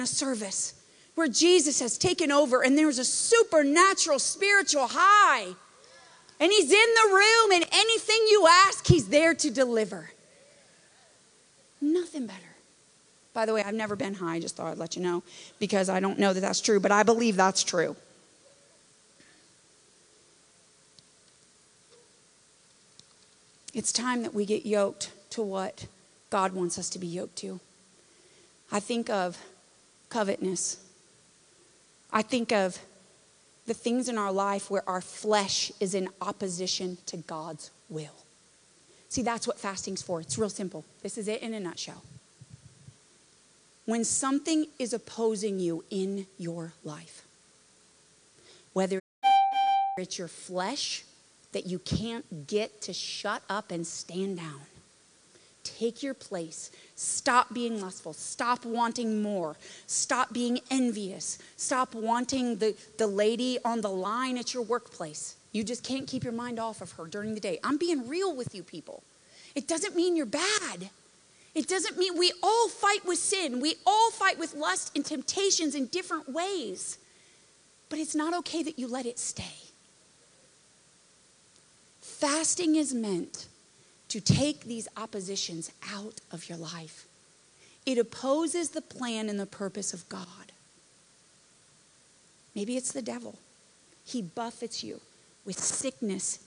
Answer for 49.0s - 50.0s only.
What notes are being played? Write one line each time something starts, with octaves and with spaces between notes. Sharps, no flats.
G5
G5